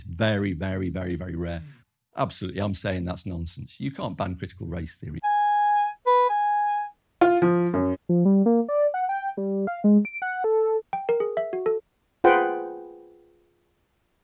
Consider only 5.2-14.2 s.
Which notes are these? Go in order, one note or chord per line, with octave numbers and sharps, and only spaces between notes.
G#5
B4
G#5
F4
F3
F#2
F3
G3
A#3
D5
F#5
G5
G3
F5
G#3
D7
F#5
A4
G5
A#4
G#4
E5
F#4
A4
F4 G#4 B4 C5 F#5 G5